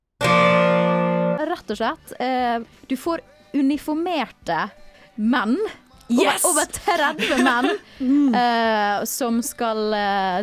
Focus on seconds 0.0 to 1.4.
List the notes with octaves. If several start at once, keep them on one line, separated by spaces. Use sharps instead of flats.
F3 A#3 D4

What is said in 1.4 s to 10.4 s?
rett og slett. Eh, du får uniformerte menn. Yes! Over, over 30 menn uh, som skal uh,